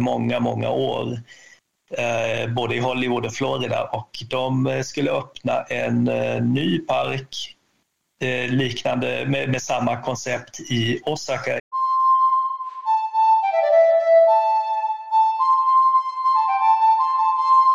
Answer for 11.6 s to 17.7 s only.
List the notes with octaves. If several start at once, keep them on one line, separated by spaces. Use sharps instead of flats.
C6
A5
A5
G5
E5
D5
E5
E5
A5
A5
C6
C6
C6
C6
A5
G5
A5
A5
C6
A5
C6